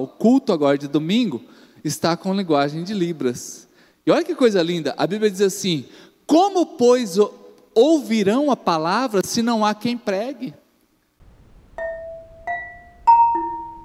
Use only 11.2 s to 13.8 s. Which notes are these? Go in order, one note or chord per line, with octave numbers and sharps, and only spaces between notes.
E5
F5
A#5
E4